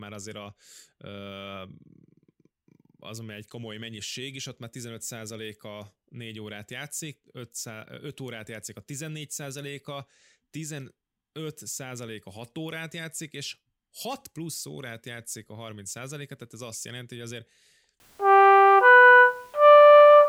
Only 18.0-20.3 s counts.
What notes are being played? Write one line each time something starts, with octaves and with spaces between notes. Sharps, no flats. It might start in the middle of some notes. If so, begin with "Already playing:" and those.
G4
B4
D5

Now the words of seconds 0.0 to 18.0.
már azért a ö, az, ami egy komoly mennyiség, és ott már 15% a 4 órát játszik, 5, 5 órát játszik a 14%-a, 5% a 6 órát játszik, és 6 plusz órát játszik a 30 százaléka, tehát ez azt jelenti, hogy azért